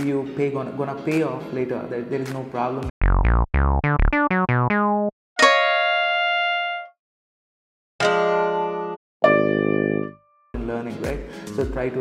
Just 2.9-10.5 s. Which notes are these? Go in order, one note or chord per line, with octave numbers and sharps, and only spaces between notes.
F#1
A#1
C#2
D3
D1
D4
F#3
B2
G#3
C#5 D#5 F5
F3 G#3 D4
G#1 D5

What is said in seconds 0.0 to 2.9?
you pay gonna, gonna pay off later. There, there is no problem